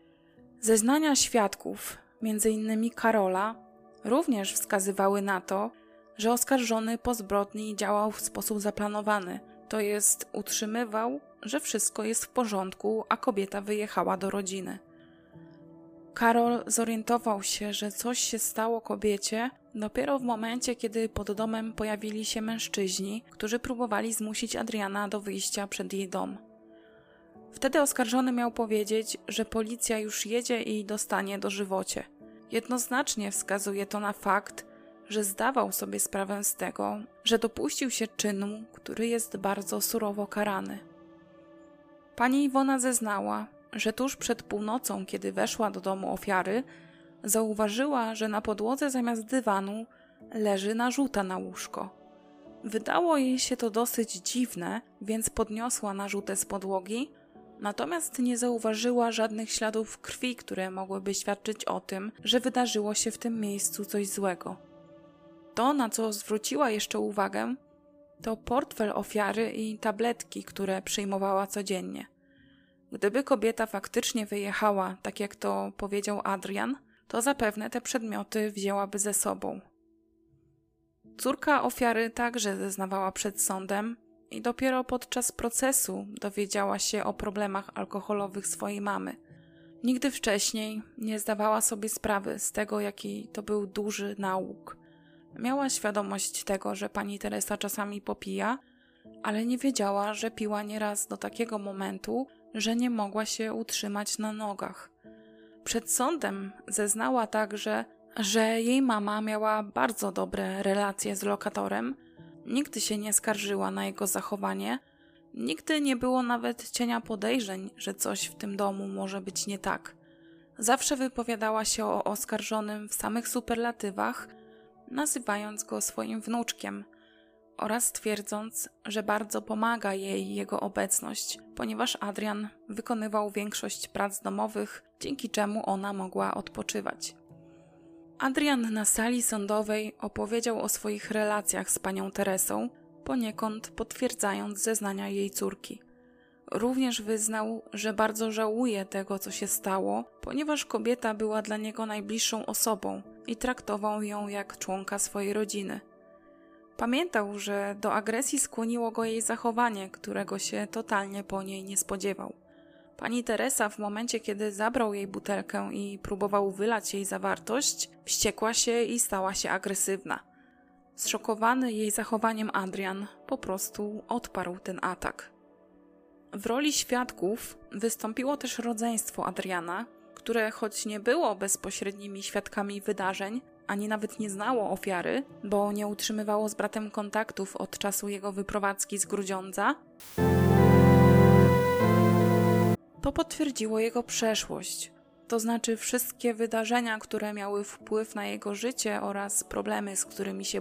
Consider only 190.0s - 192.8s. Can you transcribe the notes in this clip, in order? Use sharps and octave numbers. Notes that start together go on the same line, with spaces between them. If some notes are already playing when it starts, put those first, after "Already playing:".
F2 C3 G3 A4
A4
B4
A2 F3 C5
C5
B4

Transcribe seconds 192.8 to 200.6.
to potwierdziło jego przeszłość, to znaczy wszystkie wydarzenia, które miały wpływ na jego życie oraz problemy, z którymi się